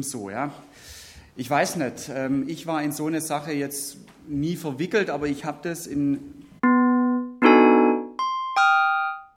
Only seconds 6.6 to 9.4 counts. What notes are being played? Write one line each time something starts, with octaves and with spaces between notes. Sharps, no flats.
B3
B3 D4 D#4 F#4 A4 G#5
C6
G5 D#6 F6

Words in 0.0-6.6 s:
so, ja. Ich weiß nicht, ähm, ich war in so eine Sache jetzt nie verwickelt, aber ich habe das in